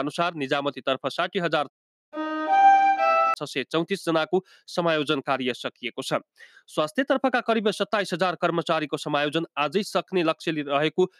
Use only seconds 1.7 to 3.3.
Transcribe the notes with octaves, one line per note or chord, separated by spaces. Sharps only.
D#4
G5
E5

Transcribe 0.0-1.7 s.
अनुसार निजामतीतर्फ साठी हजार